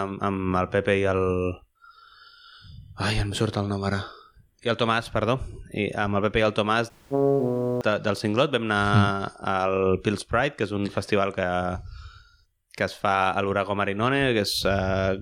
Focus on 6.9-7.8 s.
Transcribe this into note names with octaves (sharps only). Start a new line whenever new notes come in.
C#3
B2